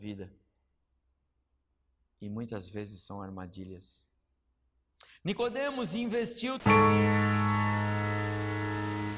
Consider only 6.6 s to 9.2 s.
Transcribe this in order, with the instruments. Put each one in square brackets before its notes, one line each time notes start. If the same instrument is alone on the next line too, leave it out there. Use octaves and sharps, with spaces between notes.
[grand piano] G#2 A4 C#6 D7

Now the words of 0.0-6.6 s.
vida. E muitas vezes são armadilhas. Nicodemos investiu